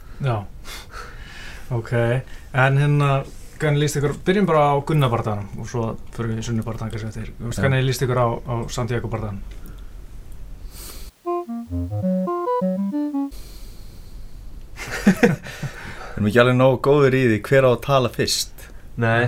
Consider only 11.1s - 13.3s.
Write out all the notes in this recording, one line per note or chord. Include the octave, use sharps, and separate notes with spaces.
F4
A#3
F2
G#2
F#3
F4
B4
F#3
G3
D4
C#4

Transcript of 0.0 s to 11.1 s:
Já, ok. En hérna, hvernig líst ykkur byrjum bara á Gunnabardaganum og svo fyrir við eftir, ja. hvernig líst ykkur á, á Santiago bardagan